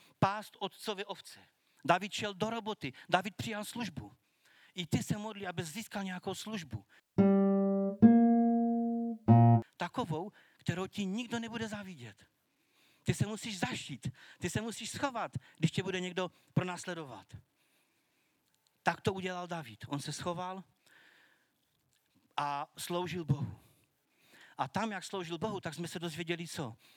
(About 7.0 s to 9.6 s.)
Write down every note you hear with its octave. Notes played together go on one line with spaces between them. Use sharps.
G3
A#3
A#2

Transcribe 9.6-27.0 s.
Takovou, kterou ti nikdo nebude závidět. Ty se musíš zašít, ty se musíš schovat, když tě bude někdo pronásledovat. Tak to udělal David. On se schoval a sloužil Bohu. A tam, jak sloužil Bohu, tak jsme se dozvěděli co?